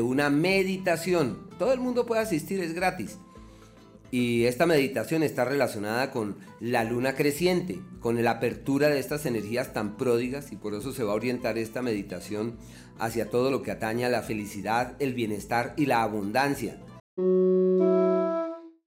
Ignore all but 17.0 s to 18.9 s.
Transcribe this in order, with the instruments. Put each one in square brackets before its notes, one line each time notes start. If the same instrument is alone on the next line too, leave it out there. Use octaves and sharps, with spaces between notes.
[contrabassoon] F#3
[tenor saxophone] E4